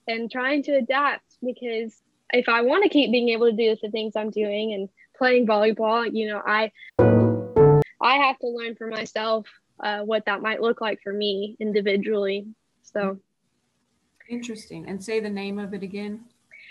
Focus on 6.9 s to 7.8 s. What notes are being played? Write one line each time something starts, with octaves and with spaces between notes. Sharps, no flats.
A2 F#3 A#3 D#4 B4
G#1 D3 A4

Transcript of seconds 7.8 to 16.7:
I have to learn for myself uh, what that might look like for me individually so interesting. And say the name of it again.